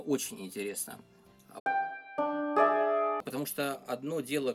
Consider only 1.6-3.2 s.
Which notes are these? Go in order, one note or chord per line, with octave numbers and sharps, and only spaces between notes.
G5
D4
G#4 D5 E5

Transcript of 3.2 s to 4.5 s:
потому что одно дело,